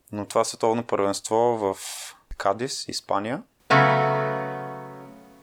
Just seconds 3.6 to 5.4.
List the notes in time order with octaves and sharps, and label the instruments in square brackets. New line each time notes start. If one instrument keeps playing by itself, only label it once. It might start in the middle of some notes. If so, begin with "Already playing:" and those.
[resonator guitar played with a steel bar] C#3 F#3 A3 B3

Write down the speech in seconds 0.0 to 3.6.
Но това световно първенство в Кадис, Испания,